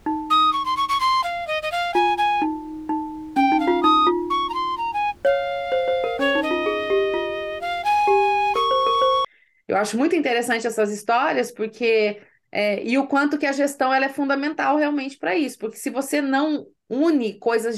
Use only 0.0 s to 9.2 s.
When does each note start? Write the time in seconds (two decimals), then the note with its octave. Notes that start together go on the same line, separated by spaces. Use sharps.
0.06 D#4
0.30 D#6
0.53 C#6
0.65 C6
0.77 C#6
0.89 C#6
1.00 C6
1.24 F5
1.47 D#5
1.63 D#5
1.72 F5
1.94 F4 G#5
2.18 G#5
2.42 D#4
2.89 D#4
3.36 C#4 G5
3.52 D#4
3.60 F5
3.67 F4
3.83 D#4 D#6
4.07 F4
4.30 C#6
4.49 A#5
4.54 C6
4.78 A#5
4.94 G#5
5.25 C#5 F5
5.72 C5
5.88 C5
6.04 A#4
6.19 C#4 C#5
6.35 D#4
6.43 D#5
6.51 F4
6.66 G#4
6.90 G4
7.14 F4
7.61 F5
7.85 G#5
8.07 G4
8.55 A#4 C#6
8.71 C5
8.86 A#4
9.02 C5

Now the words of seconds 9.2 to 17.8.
Eu acho muito interessante essas histórias, porque. É, e o quanto que a gestão ela é fundamental realmente para isso, porque se você não une coisas